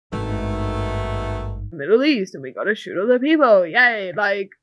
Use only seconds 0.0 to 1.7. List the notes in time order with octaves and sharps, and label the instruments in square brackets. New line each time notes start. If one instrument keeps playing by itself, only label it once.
[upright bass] G#1 G2 [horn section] B2 D#3 A3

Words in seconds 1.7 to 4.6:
Middle East, and we gotta shoot other people. Yay! Like,